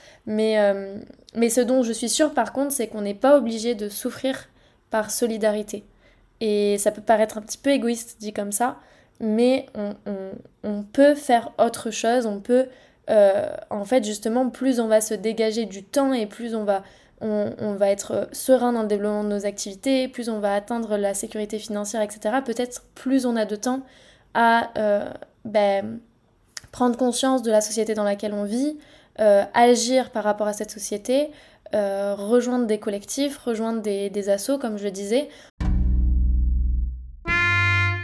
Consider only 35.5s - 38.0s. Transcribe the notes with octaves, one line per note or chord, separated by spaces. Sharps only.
D#1 B1
G2 F4